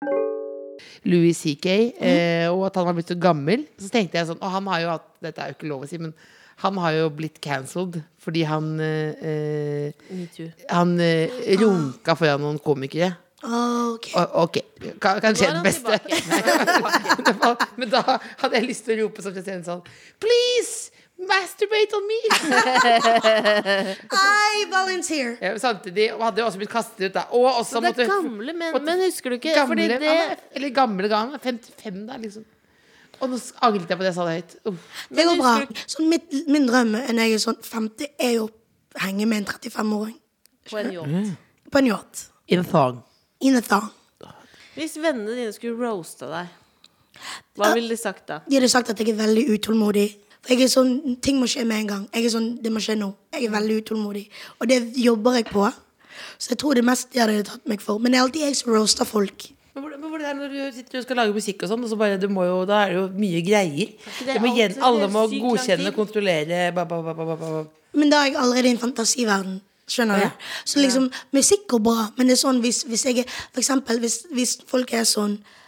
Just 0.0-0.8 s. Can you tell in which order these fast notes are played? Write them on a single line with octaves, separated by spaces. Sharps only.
D4 C#5 G4 A4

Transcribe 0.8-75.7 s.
Louis CK, eh, og at han var blitt så gammel. Så tenkte jeg sånn Og han har jo hatt Dette er jo ikke lov å si, men han har jo blitt cancelled fordi han eh, eh, Han eh, runka foran noen komikere. Ok. O- Ok, kan, kan skje Nå er det beste. Men da hadde jeg lyst til å rope som president sånn Please! Masturbate on me! I volunteer. Ja, Samtidig og hadde jo også blitt kastet ut da. Og også Det er måtte gamle menn, måtte- men husker du ikke gamle, Fordi det er- Eller gamle gang. 55 da, liksom. Og nå angret jeg på det jeg sa det høyt. Uff. Det går bra. Sånn, mitt, min drøm når jeg er sånn 50, er jo å henge med en 35-åring På en yacht. på en yacht. In a thong. In a. Hvis vennene dine skulle roasta deg, hva ville de sagt da? De hadde sagt at jeg er veldig utålmodig. For jeg er sånn, Ting må skje med en gang. Jeg er sånn, Det må skje nå. Jeg er veldig utålmodig. Og det jobber jeg på. Så jeg tror det mest de hadde tatt meg for. Men det er alltid jeg som roaster folk. Men hvordan, er det når du sitter og skal lage musikk og sånn, og så bare, du må jo, da er det jo mye greier. må gjen, alle må godkjenne, og kontrollere ba, ba, ba, ba, ba, ba. Men da er jeg allerede i en fantasiverden. Skjønner du? Så liksom, musikk går bra, men det er sånn hvis, hvis jeg er For eksempel hvis, hvis folk er sånn